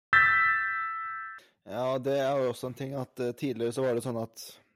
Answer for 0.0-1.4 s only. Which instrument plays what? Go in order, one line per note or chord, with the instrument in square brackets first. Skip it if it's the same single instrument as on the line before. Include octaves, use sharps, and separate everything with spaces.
[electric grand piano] E6 G6 A6 B6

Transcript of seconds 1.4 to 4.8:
Ja, det er jo også en ting at uh, tidligere så var det sånn at